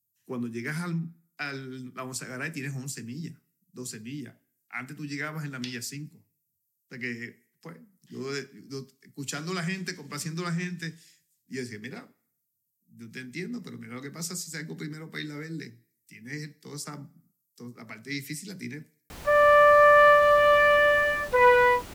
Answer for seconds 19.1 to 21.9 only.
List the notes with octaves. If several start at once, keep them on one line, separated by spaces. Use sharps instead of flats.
D5
B4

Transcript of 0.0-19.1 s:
cuando llegas al, al la Gonzagaray tienes 11 millas, 12 millas. Antes tú llegabas en la milla 5. O sea que, pues, yo, yo escuchando a la gente, complaciendo a la gente, y yo decía, mira, yo te entiendo, pero mira lo que pasa si salgo primero para Isla Verde. Tienes toda esa, toda la parte difícil la tienes